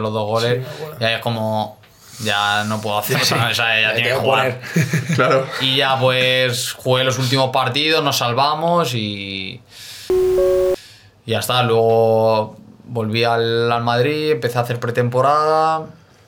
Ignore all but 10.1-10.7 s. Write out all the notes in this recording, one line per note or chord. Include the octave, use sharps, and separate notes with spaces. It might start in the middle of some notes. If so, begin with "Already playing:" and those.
Already playing: F#4
C#5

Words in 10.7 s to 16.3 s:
y ya está. Luego volví al, al Madrid, empecé a hacer pretemporada.